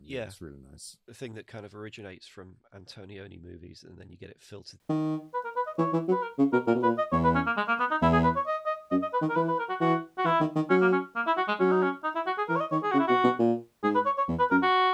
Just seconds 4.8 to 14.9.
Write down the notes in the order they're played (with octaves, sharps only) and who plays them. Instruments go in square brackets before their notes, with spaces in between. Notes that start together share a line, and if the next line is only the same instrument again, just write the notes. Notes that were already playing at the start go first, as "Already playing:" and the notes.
[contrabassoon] D#3
[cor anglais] B4
A#4
B4
D#5
[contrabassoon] E3 [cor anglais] C#5
[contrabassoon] E3
F#3
[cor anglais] B4
A#4
[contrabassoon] C#3
[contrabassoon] B2 [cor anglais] A#4
[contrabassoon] A#2 [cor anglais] A#4
[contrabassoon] B2
[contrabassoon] A#2 [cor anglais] B4
[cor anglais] D#5
[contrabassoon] E2 [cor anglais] C#5
[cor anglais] B4
C#4
A#3
G#3
A#3
B3
D#4
[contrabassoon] E2 [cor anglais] E4
[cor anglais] G#4
B4
C#5
D#5
D#5
[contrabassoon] F#2 [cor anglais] D#5
[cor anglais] D#5
B4
[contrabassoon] D#3
[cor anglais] A#4
[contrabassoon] E3 [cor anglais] B4
[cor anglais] B4
A#4
F#4
[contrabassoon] E3 [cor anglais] F#4
[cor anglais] F#4
[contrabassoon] E3 [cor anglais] E4
[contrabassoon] D#3
D#3
[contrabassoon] F#3 [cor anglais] C#4
[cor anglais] A#3
C#4
A#3
E4
F#4
G#3
[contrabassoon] F#3 [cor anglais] C#4
[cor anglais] D#4
C#4
D#4
E4
F#4
G#4
[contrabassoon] E3 [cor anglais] A#4
[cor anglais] C#5
D#5
[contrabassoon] D#3 [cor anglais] C#5
[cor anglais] G#4
[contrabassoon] C#3 [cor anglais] F#4
[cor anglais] E4
[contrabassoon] B2 [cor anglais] F#4
[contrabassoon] B2
A#2
[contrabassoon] G#2 [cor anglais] G#4
[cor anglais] B4
C#5
C#5
[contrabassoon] E2
[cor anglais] B4
[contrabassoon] F#2 [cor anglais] A#4
[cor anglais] F#4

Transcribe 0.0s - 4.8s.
Yeah. it's really nice. the thing that kind of originates from Antonioni movies, and then you get it filtered